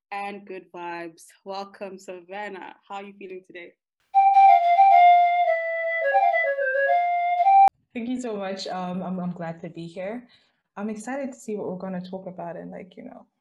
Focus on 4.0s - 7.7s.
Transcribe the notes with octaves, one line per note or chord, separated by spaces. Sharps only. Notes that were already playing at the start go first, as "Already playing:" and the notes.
G5
G5
F5
F5
G5
F5
E5
C#5
G5
F5
E5
C#5
C5
C#5
F5
F5
G5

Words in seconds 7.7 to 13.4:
Thank you so much. Um, I'm, I'm glad to be here. I'm excited to see what we're going to talk about and, like, you know,